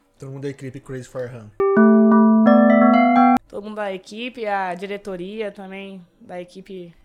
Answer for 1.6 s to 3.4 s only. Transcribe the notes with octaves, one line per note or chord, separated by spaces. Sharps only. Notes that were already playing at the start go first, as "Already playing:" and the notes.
Already playing: G4
A3
A3
B3 D5
E5
B3
F5
B3 G5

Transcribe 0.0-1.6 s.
Todo mundo da equipe Crazy for Hun.